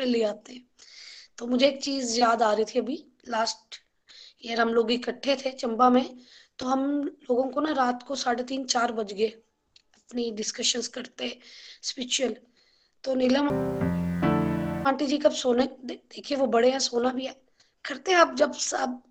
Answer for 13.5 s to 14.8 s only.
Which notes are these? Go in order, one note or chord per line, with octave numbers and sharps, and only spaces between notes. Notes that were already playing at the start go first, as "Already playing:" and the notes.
Already playing: E2 C3 G3 C4
F2
D3 A3 E4 A4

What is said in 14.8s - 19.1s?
आंटी जी कब सोने दे, देखिए वो बड़े हैं सोना भी है। करते अब जब सब